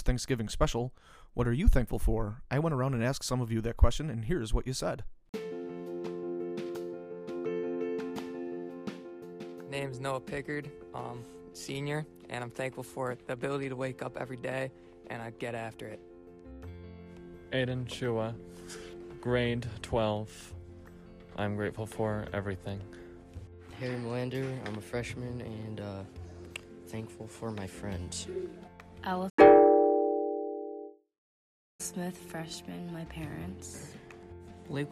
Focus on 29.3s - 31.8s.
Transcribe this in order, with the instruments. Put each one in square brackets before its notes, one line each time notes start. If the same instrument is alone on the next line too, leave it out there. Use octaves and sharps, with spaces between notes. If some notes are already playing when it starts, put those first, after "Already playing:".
[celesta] D#4 F4 G#4 A#4 D5 G5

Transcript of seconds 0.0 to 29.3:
Thanksgiving special, what are you thankful for? I went around and asked some of you that question, and here's what you said. Name's Noah Pickard, um, senior, and I'm thankful for the ability to wake up every day and I get after it. Aiden Chua, grade 12. I'm grateful for everything. Harry Melander, I'm a freshman and uh, thankful for my friends. Ella